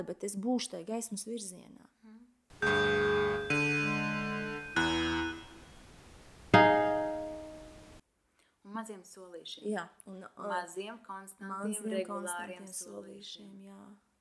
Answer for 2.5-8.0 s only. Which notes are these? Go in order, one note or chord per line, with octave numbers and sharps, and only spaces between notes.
D2 G2 G#4 G6
D3 D#7
G#3
E2 E4 F#6
D#4 G#4 F5